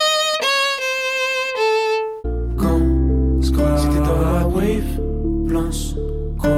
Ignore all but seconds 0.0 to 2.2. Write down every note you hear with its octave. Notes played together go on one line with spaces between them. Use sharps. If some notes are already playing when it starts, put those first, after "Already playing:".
Already playing: D#5
C#5
C5
A4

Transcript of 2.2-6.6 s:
quand J'étais dans ma wave, blanche,